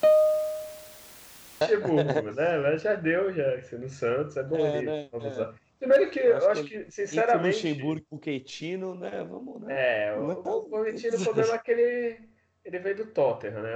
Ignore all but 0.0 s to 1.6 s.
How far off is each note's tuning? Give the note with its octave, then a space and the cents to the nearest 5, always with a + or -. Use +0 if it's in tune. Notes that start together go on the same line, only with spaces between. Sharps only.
D#5 -15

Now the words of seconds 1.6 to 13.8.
Luxemburgo, né? Mas já deu, já. Assim, no Santos, é bom é, ali. Né? Vamos é. lá. Primeiro que eu acho que, sinceramente. Entre Luxemburgo e o Queitino, né? Vamos, né? É, o, o, o Queitino, o problema é que ele, ele veio do Tottenham, né?